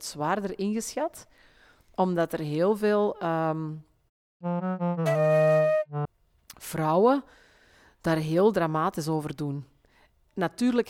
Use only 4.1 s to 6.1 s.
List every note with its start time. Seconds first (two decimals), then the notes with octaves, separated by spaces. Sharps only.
4.43 F3
4.61 F#3
4.79 F3
4.97 E3
5.06 D3 E5
5.15 D#3 D#5
5.88 D3